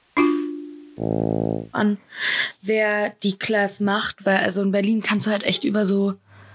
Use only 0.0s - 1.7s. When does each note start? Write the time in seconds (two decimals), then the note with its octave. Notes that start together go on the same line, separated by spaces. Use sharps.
0.17 D4 F4 F#4
0.98 A1